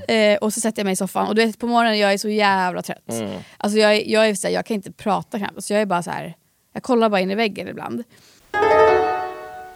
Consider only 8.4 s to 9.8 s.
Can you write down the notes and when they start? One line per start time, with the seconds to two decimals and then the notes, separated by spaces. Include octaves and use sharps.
8.54 G#4
8.62 A4
8.71 D#5
8.79 A4
8.87 F#4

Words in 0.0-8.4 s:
Eh, och så sätter jag mig i soffan och du vet på morgonen jag är så jävla trött. Mm. Alltså jag, jag, är så här, jag kan inte prata knappt, så jag är bara så här, jag kollar bara in i väggen ibland.